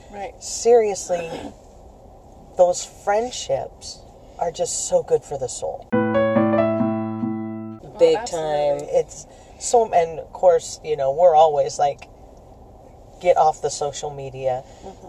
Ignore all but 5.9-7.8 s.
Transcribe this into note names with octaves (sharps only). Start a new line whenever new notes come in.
A2 B4
C#5
A2 D5
D5
E5
A2
A2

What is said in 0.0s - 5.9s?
Right. Seriously, those friendships are just so good for the soul.